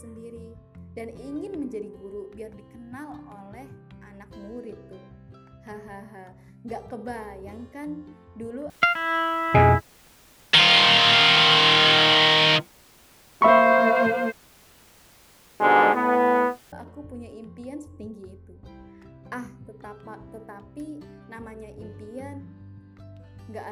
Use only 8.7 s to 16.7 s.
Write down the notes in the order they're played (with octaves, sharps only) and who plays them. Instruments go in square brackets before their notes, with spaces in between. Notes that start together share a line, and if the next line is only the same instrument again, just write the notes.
[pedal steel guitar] F5
E4
[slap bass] F2 B2 [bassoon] G#3
[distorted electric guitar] D#3 F4
[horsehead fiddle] A#3 C5 [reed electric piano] E5 B5 C#6
[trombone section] G#2 B2 D3 G3 G#3
A2 B3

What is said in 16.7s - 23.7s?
aku punya impian setinggi itu. Ah tetap tetapi namanya impian nggak